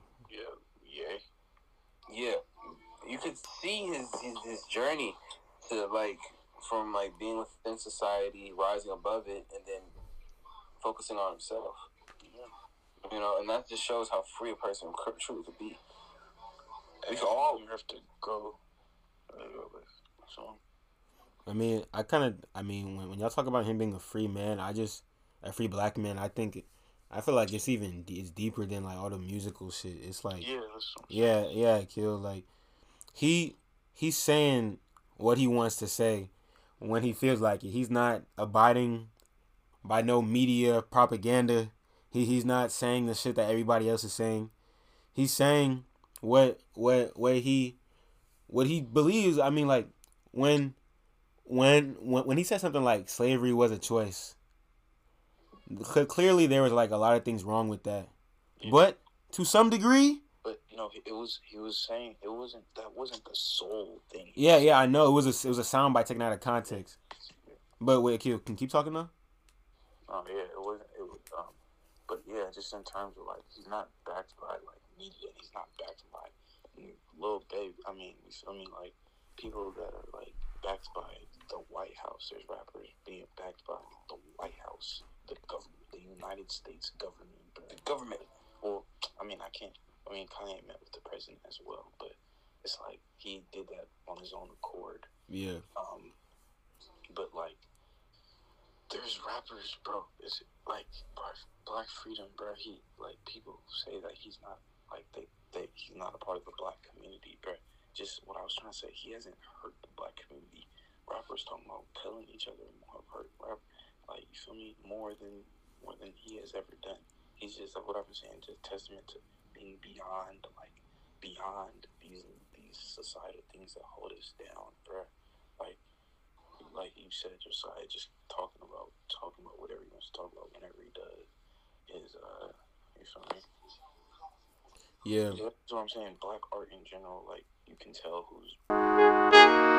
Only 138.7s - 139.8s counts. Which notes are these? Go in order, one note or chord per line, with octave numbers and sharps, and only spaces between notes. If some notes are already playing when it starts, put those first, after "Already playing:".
Already playing: G#3 D#4 F#4
G#4
A#3 D#4 F#4 G#4